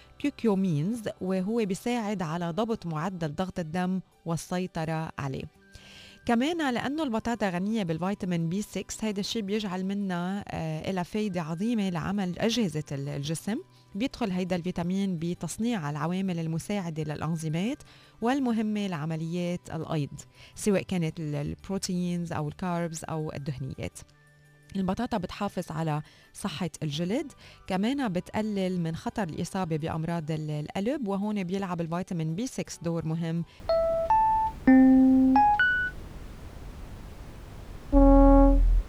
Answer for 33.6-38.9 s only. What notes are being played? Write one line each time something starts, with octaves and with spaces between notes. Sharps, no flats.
E5
A5
C4
G#5
F#6
E1 C#4